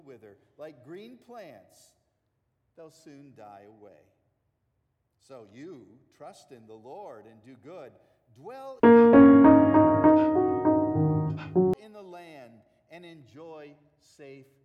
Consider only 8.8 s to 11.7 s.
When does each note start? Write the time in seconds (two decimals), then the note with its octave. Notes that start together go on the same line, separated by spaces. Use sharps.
8.83 A#3
9.13 C#4
9.44 D#4
9.74 D#4
10.04 D#4
10.35 F#4
10.65 D#4
10.95 D#3
11.55 F#3